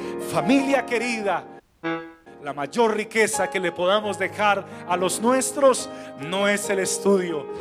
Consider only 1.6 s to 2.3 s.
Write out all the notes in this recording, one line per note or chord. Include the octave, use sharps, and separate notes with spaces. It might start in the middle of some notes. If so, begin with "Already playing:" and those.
E3